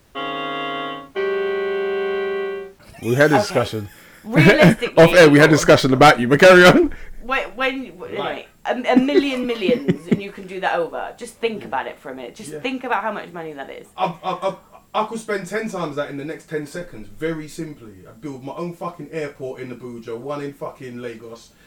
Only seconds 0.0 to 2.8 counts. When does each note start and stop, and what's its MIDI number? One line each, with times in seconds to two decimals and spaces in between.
0.16 1.05 51
0.16 1.05 60
0.16 1.05 61
0.16 1.05 68
0.16 1.05 77
1.14 2.68 54
1.14 2.68 56
1.14 2.68 66
1.14 2.68 67